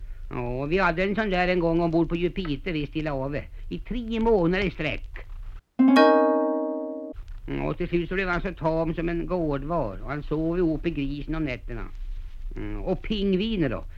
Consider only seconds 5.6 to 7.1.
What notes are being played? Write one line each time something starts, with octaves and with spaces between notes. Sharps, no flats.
C4
C#4
D#4 A#4 D#5 G#5 C#6 G6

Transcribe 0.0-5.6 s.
Ja, vi hade en sån där en gång ombord på Jupiter i Stilla havet. I tre månader i sträck.